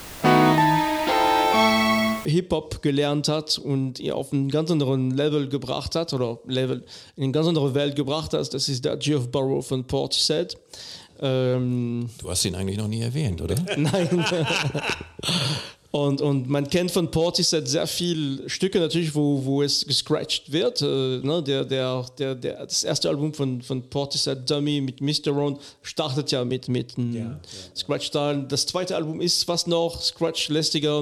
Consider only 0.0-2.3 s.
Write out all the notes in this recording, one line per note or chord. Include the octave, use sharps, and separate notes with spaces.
D#3 A3 B3 D#4 E4 F#4
A5
F4 A4 C5 G5
A2 E5 C#6